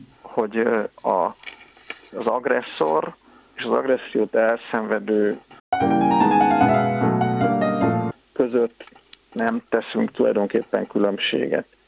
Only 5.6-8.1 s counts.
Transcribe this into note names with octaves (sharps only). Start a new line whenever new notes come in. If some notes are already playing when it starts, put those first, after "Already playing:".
F#5
C#3 E3 G3 A#3 G5
G5
G#5
A#5
D#3 G#3 B3 A5
G#5
F#5
F5
B2 G#3 B3 F#5
E5
F5
B2 F#3 A3
F#5
D3 G3 A#3 F5
D#5
A#2 F3 A3 F5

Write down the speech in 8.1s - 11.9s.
között nem teszünk tulajdonképpen különbséget.